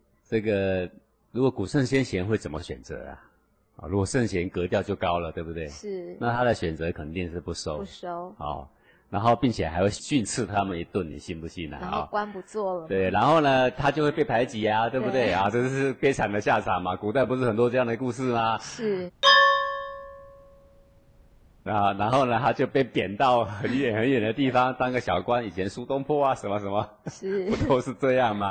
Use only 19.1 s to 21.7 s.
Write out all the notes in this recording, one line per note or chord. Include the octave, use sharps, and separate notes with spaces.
C#5 C6 C#6 G#6 A6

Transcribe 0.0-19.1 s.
这个如果古圣先贤会怎么选择啊？啊，如果圣贤格调就高了，对不对？是。那他的选择肯定是不收。不收。好，然后并且还会训斥他们一顿，你信不信？然后官不做了。对，然后呢，他就会被排挤啊，对不对？对啊，这是悲惨的下场嘛。古代不是很多这样的故事吗？是。